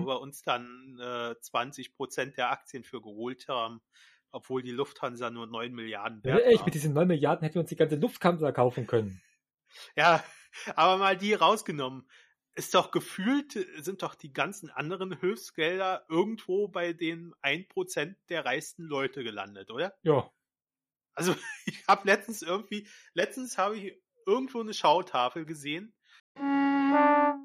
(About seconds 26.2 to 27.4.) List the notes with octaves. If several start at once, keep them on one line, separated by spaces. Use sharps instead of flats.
C#4
D4